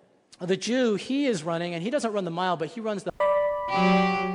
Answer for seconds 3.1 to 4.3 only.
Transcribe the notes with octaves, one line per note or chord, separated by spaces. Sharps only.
D5 B5
F#3 G4